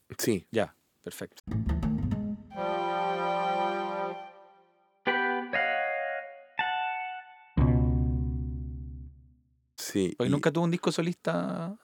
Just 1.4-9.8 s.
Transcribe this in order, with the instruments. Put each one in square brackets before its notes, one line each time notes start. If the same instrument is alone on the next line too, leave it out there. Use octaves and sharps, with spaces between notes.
[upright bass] A1 E3
D2 E3
D#3 A3
B1 G2
G#3
[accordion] F3 G3 [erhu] G5
[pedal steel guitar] B3 G4 B4 G5 B5
C#5 D#5 F5 F#5
F#5 A5
[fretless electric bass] C#2 B2